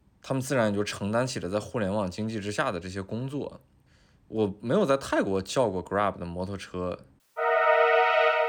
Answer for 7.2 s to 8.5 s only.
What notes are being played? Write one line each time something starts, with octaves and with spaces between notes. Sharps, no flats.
A#4 D#5 E5 F#5